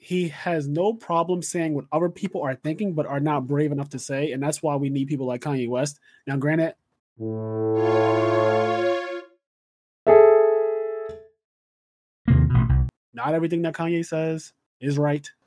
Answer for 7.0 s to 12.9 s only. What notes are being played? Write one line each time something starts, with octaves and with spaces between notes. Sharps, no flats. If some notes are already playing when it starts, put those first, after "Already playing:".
A2
F4 C#5
G#4 A4 E5
D#2 C3 A#3
A1 B2
C2